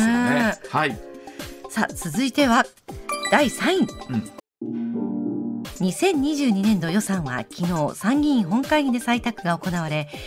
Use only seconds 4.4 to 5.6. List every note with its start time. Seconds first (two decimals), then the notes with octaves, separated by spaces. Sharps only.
4.61 A#2
4.93 G3 A#3 D4
5.26 A#2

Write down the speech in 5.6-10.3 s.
2022年度予算は昨日参議院本会議で採択が行われ